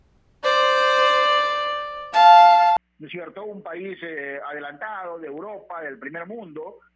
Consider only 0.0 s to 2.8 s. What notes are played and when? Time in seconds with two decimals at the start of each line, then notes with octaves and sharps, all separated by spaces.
0.44 C5 D5
2.13 F5 A5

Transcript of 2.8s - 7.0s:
¿no es cierto? Un país eh, adelantado de Europa, del primer mundo,